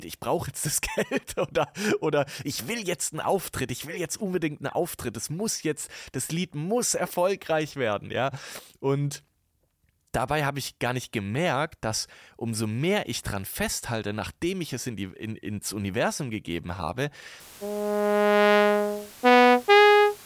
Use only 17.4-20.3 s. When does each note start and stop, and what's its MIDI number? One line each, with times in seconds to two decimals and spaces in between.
17.63 19.05 56
19.25 19.54 59
19.69 20.08 68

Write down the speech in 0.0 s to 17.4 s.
ich brauche jetzt das Geld oder, oder ich will jetzt einen Auftritt, ich will jetzt unbedingt einen Auftritt, es muss jetzt, das Lied muss erfolgreich werden, ja. Und Dabei habe ich gar nicht gemerkt, dass umso mehr ich dran festhalte, nachdem ich es in die, in, ins Universum gegeben habe,